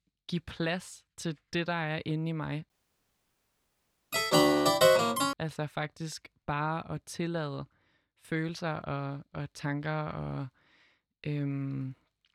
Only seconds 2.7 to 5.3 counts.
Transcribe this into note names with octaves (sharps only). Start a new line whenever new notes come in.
A4 E5 D#6
D2 A3 D4 G5 A#5 B5
E4 D5 G5
F#4 C5 D#5 E5 F#5
A2 A#3
C#4 C6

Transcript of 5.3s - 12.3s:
Altså faktisk bare at tillade følelser og, og tanker og øhm,